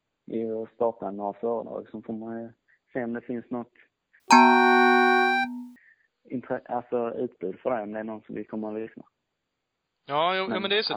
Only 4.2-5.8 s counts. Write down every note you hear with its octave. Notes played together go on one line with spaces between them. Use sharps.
B3 F#4 G5 A5 A#5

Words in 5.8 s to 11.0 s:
intre- alltså utbud för det, om det är någon som vill komma och lyssna. Ja, jo, Men ja, men det är så.